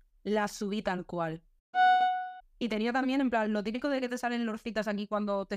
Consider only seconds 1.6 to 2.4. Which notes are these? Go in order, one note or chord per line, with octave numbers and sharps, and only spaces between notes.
F#5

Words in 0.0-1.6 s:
La subí tal cual.